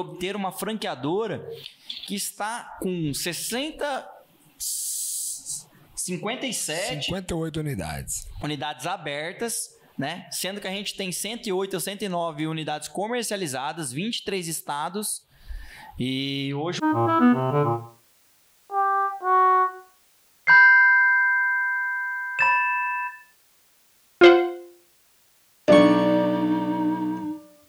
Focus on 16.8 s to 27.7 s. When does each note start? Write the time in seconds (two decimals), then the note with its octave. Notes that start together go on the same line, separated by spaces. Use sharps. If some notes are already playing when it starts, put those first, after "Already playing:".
16.82 D#4
16.94 A#2
17.07 E4
17.21 B3
17.34 C3
17.52 D3
17.64 A#2
18.72 G4
19.23 F#4
20.47 B5 G6 C7
22.39 B5 A6 E7
24.21 F4 C5 F#5
25.68 B1 D4 D#4 C#6